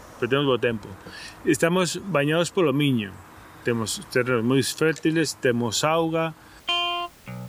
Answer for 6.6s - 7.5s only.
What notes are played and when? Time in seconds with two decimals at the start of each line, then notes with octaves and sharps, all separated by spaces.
6.69 F4
7.28 B1